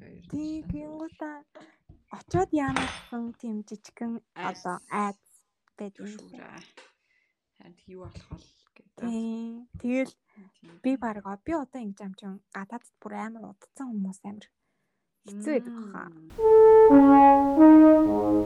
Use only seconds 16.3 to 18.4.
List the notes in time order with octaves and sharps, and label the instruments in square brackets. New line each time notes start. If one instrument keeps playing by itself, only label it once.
[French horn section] A4
C#4
D#4
G#2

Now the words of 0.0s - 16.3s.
хоёр. Тийм гингуудаа очоод яана гэсэн тийм жижигхэн Айц. одоо айц байдаг юм. Түшүүрээ. Харин юу болох бол гэдэг. Тэгэл би баг би одоо ингэж юм чин гадаадд бүр амар удцсан хүмүүс амар хэцүү байдаг хаа.